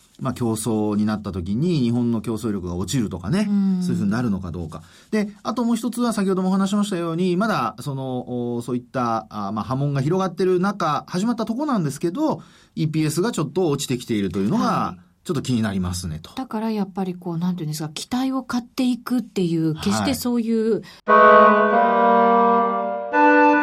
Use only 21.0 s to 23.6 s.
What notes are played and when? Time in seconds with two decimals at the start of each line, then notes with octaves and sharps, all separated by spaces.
21.08 G#3 A3 B4
21.71 G3 A#3
23.13 D4 B4 A5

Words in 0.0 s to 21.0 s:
まあ、競争になった時に日本の競争力が落ちるとかね、そういうふうになるのかどうか。で、あともう一つは先ほども話しましたように、まだ、その、そういった、あまあ、波紋が広がってる中、始まったとこなんですけど、EPS がちょっと落ちてきているというのが、はいちょっと気になりますねと。だからやっぱりこう、なんていうんですか、期待を買っていくっていう、決してそういう